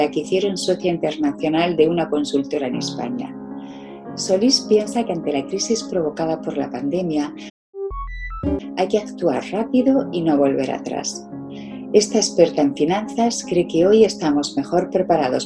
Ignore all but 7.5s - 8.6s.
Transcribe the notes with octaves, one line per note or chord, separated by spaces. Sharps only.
G4
E1 C#6
B6
E6
D2 G3 C#4 D4